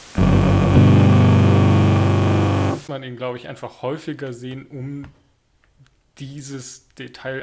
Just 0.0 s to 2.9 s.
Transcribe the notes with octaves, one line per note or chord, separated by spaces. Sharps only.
G1 F#2
G2 B2 D3